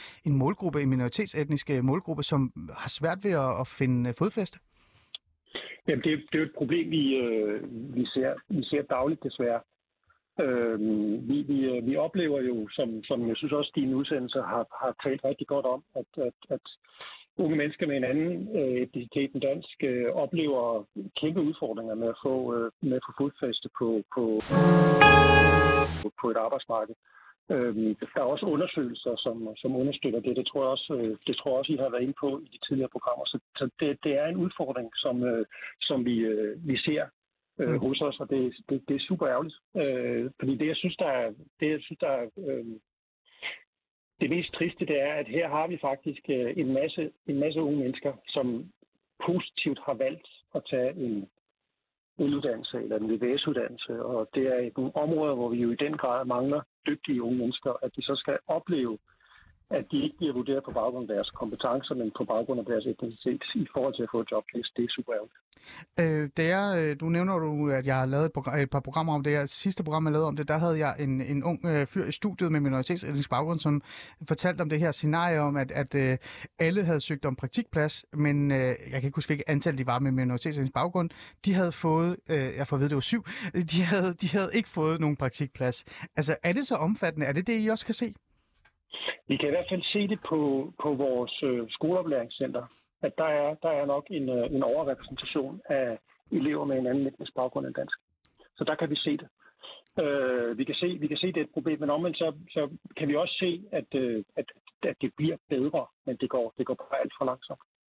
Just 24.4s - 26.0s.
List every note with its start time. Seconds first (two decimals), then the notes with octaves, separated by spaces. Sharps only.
24.51 D3 D#3 F3 C#5
25.01 E2 D#3 G#4 G#5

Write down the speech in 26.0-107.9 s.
på et arbejdsmarked. Øhm, der er også undersøgelser, som, som understøtter det. Det tror, jeg også, øh, det tror jeg også, I har været inde på i de tidligere programmer. Så, så det, det er en udfordring, som, øh, som vi, øh, vi ser øh, mm. hos os, og det, det, det er super ærgerligt. Øh, fordi det, jeg synes, der er, det, jeg synes, der er øh, det mest triste, det er, at her har vi faktisk øh, en masse, en masse unge mennesker, som positivt har valgt at tage en uddannelse eller en VVS-uddannelse, og det er et område, hvor vi jo i den grad mangler dygtige unge mennesker, at de så skal opleve, at de ikke bliver vurderet på baggrund af deres kompetencer, men på baggrund af deres etnicitet i forhold til at få et job. Det er super ærgerligt. Øh, det er, øh, du nævner, du, at jeg har lavet et, program, et par programmer om det her. Sidste program, jeg lavede om det, der havde jeg en, en ung øh, fyr i studiet med minoritetsetnisk baggrund, som fortalte om det her scenarie om, at, at øh, alle havde søgt om praktikplads, men øh, jeg kan ikke huske, hvilket antal de var med minoritetsetnisk baggrund. De havde fået, øh, jeg får at vide, det var syv, de havde, de havde ikke fået nogen praktikplads. Altså, er det så omfattende? Er det det, I også kan se? Vi kan i hvert fald se det på, på vores øh, skoleoplæringscenter, at der er, der er nok en, øh, en overrepræsentation af elever med en anden etnisk baggrund end dansk. Så der kan vi se det. Øh, vi, kan se vi kan se, det er et problem, men omvendt så, så kan vi også se, at, øh, at, at det bliver bedre, men det går, det går bare alt for langsomt.